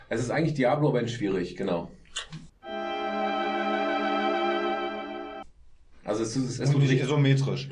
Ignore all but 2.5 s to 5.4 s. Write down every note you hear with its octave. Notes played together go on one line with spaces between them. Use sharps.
G#3 D4 F4 E5 G5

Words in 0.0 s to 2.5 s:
es ist eigentlich Diablo, aber in schwierig, genau.